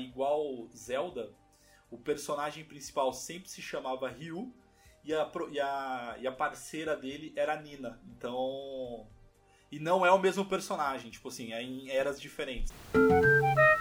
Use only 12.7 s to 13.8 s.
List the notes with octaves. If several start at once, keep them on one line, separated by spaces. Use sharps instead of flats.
C4 D#4 A4 F6
F2 F#5
C#3 G6
G5
D#5 E6 A#6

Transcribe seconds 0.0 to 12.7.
igual Zelda, o personagem principal sempre se chamava Ryu e a, e a, e a parceira dele era Nina. Então. E não é o mesmo personagem, tipo assim, é em eras diferentes.